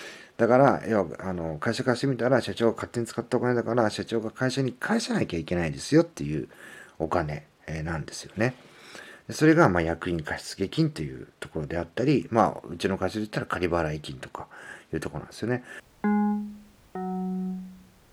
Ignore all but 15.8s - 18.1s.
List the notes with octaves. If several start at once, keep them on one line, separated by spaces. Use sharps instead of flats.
G#3
F#3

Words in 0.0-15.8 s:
だから、要は、あの、会社貸してみたら、社長が勝手に使ったお金だから、社長が会社に返さなきゃいけないですよっていうお金、えー、なんですよね。それが、ま、役員貸付金というところであったり、まあ、うちの会社で言ったら仮払い金とかいうところなんですよね。